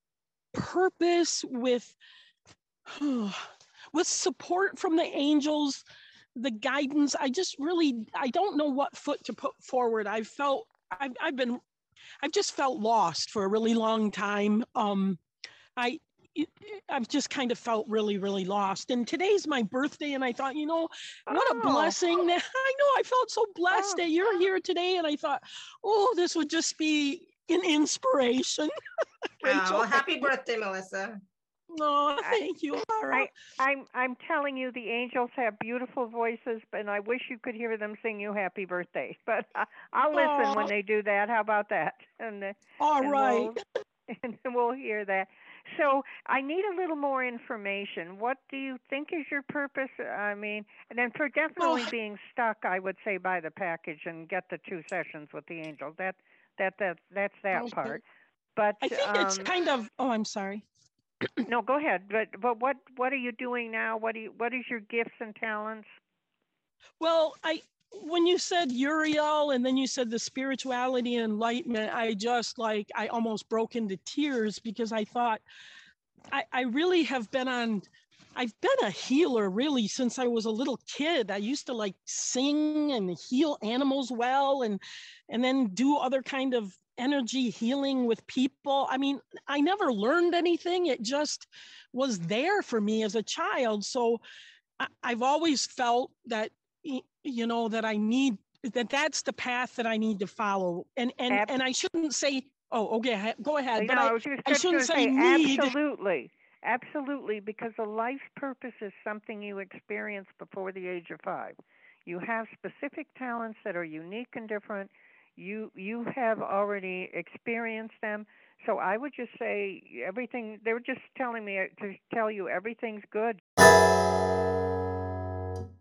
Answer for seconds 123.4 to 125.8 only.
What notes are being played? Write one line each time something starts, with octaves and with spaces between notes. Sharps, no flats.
F#2 G#4 B4 E5 A5 D#6